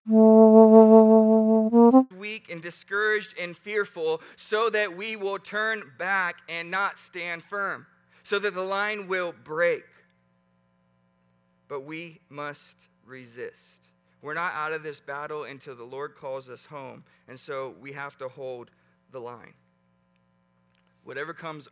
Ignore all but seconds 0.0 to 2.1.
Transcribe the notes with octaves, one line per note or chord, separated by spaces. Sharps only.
A3
A#3
C4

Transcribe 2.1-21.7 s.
weak and discouraged and fearful, so that we will turn back and not stand firm so that the line will break. But we must resist. We're not out of this battle until the Lord calls us home, and so we have to hold the line. Whatever comes